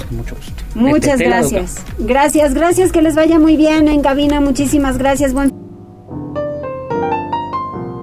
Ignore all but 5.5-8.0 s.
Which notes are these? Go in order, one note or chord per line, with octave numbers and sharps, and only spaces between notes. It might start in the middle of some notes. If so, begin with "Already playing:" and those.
Already playing: A1 G2 F3
F1 E2 D3
D5
C5
G1 F2 D3 F3 A#4
G5
A5
A#5
C6
C2 A#2 F3